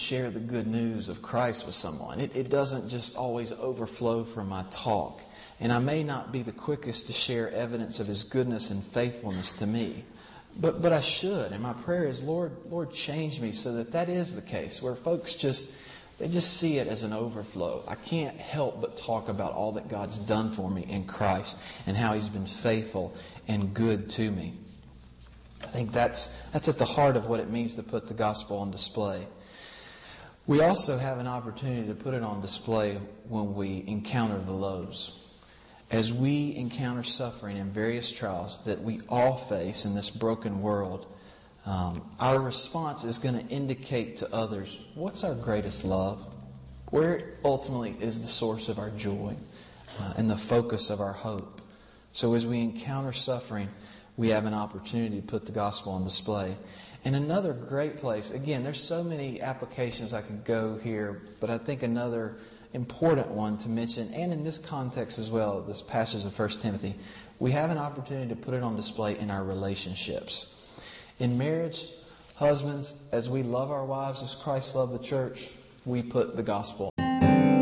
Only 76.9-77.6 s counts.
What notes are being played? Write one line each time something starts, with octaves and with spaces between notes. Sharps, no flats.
C4
D3 G3 B3 C4